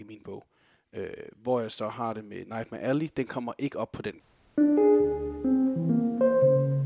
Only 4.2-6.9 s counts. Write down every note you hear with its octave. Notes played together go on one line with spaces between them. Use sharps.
D4
G#4
D2
C4
E3
A#3
C5
C#3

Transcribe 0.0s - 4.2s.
i min bog. Øh, hvor jeg så har det med Nightmare Alley, den kommer ikke op på den